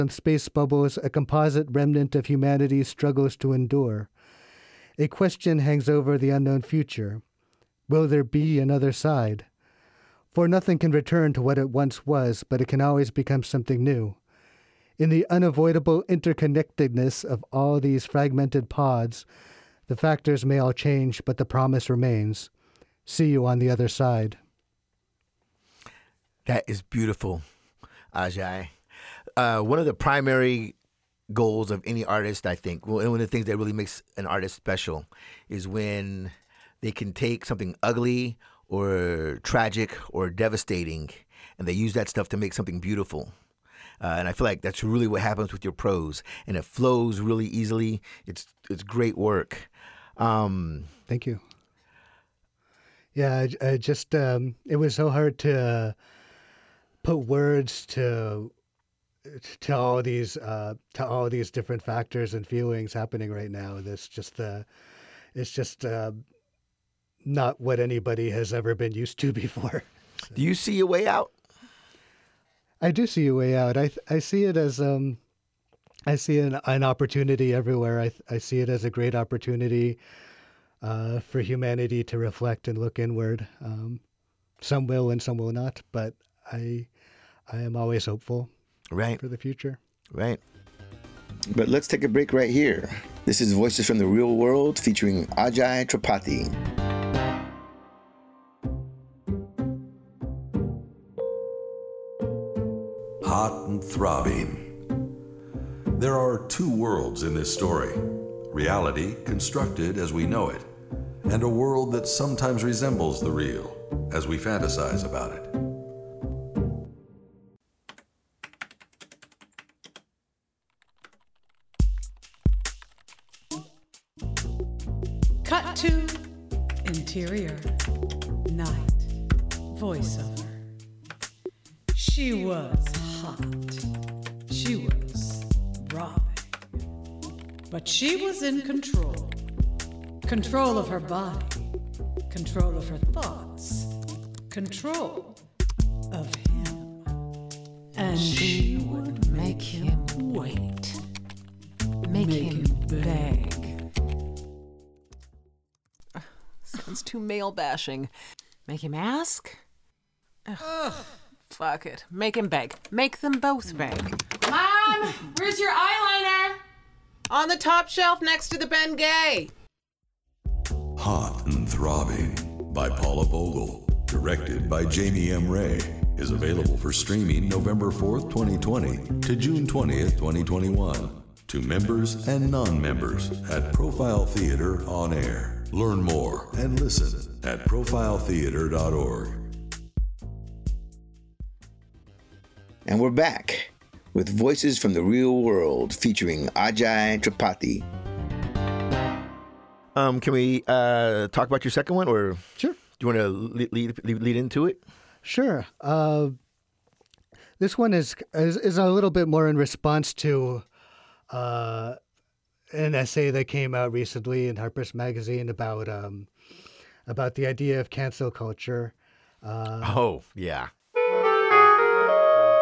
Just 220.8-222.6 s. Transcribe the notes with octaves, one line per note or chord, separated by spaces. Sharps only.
A4 B4
F#3 A3
G4 A4
A2 F#4 G#4
G#4 A#4
F#3 A3
C#5 D#5
A2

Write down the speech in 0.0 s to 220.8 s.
and space bubbles, a composite remnant of humanity struggles to endure. A question hangs over the unknown future Will there be another side? For nothing can return to what it once was, but it can always become something new. In the unavoidable interconnectedness of all these fragmented pods, the factors may all change, but the promise remains. See you on the other side. That is beautiful. Ajai. Uh, one of the primary goals of any artist, I think, well, one of the things that really makes an artist special is when they can take something ugly or tragic or devastating and they use that stuff to make something beautiful. Uh, and I feel like that's really what happens with your prose, and it flows really easily. It's it's great work. Um, Thank you. Yeah, I, I just um, it was so hard to. Uh, put words to to all these uh, to all these different factors and feelings happening right now. This just uh, it's just uh, not what anybody has ever been used to before. So. Do you see a way out? I do see a way out. I I see it as um, I see an, an opportunity everywhere. I I see it as a great opportunity uh, for humanity to reflect and look inward. Um, some will and some will not, but I I am always hopeful. Right. for the future. Right. But let's take a break right here. This is Voices from the Real World featuring Ajai Tripathi. Hot and throbbing. There are two worlds in this story reality constructed as we know it, and a world that sometimes resembles the real as we fantasize about it. She was in control. Control of her body. Control of her thoughts. Control of him. And she would Make him wait. Make, him beg. Sounds too male bashing. Make him ask? Ugh. Fuck it. Make him beg. Make them both beg. Mom, where's your eyeliner? On the top shelf next to the Ben Gay. Hot and Throbbing by Paula Vogel, directed by Jamie M. Ray, is available for streaming November 4th, 2020 to June 20th, 2021 to members and non-members at Profile Theater on Air. Learn more and listen at profiletheater.org. And we're back with Voices from the Real World featuring Ajai Tripathi. Um, can we uh, talk about your second one, or Sure. do you want to lead, lead, lead, lead into it? Sure. Uh, this one is, is is a little bit more in response to uh, an essay that came out recently in Harper's Magazine about um, about the idea of cancel culture, oh, yeah,